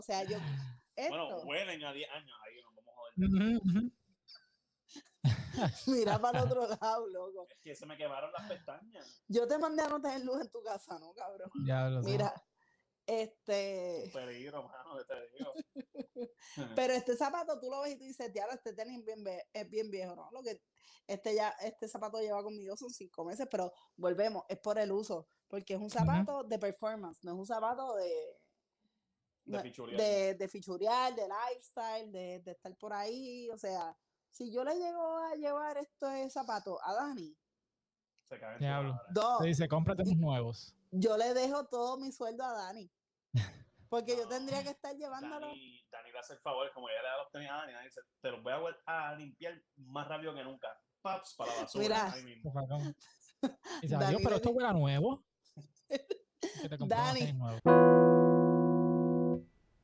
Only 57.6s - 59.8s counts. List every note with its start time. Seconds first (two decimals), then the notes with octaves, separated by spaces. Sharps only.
57.66 E3 B3 F4 B4 C#5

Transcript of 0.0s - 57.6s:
o sea, yo, esto, Bueno, huelen a 10 años. Ahí nos vamos a joder. Mira para el otro lado, loco. Es que se me quemaron las pestañas. Yo te mandé a no tener luz en tu casa, ¿no, cabrón? Ya lo sé. Mira, este, Peligro, mano, que te digo. pero este zapato tú lo ves y tú dices, diablo, este tenis bien es bien viejo, ¿no? Lo que este ya, este zapato lleva conmigo son cinco meses, pero volvemos, es por el uso, porque es un zapato de performance, no es un zapato de, De fichurear. de, de fichurear, de lifestyle, de, de estar por ahí, o sea, si yo le llego a llevar este zapato a Dani, Se caen Diablo. dos, Te dice, cómprate unos nuevos. yo le dejo todo mi sueldo a Dani, porque yo tendría que estar llevándolo. Dani, Dani le hace el favor, como ella le da los tenis a Dani, Dani dice, te los voy a, limpiar más rápido que nunca. Paps, para la basura. Mira. ahí mismo. Y dice, Dani "Adiós, pero esto huele a nuevo. Dani.